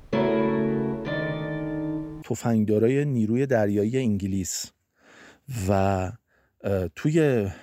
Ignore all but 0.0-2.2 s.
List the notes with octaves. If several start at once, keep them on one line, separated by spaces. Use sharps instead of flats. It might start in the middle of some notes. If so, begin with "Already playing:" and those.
C#3 A3 E4 F#4 A#4
D3 D#3 D5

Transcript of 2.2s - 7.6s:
تفنگدارای نیروی دریایی انگلیس و توی